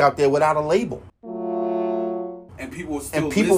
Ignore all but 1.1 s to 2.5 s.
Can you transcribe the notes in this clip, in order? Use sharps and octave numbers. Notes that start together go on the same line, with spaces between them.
F#3 A3 F4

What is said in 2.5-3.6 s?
And people will still and people